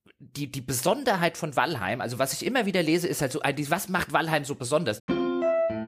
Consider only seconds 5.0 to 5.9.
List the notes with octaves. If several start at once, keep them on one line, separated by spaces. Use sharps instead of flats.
C4 F4
E5
A2